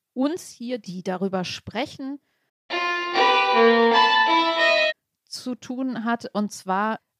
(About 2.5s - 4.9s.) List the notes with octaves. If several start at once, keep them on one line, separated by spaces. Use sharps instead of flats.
F4
G4 B4
A#3
A5 B5
E4 E5
D#5 E5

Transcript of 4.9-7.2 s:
zu tun hat. Und zwar